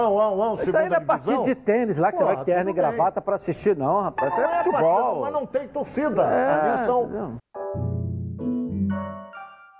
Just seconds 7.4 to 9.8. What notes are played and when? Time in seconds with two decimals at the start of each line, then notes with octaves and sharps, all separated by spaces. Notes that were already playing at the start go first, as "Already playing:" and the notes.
7.54 G4 B4 D5 E5 G#5
7.74 F#2 B2 D#3 F3 G#3 E4
8.39 D#3 B3 E4 A4 B4 C#5
8.69 F#2 D#3 G3
8.90 C#5 D5 E5 A#5 C#6 F#6
9.33 G5 D6 F6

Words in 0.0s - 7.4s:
1 um, 1 um, 1 segunda divisão. Isso aí não é partida de tênis lá que Porra, você vai terno e gravata para assistir, não, rapaz. Isso é, é futebol. mas não tem torcida. É, Ali são entendeu?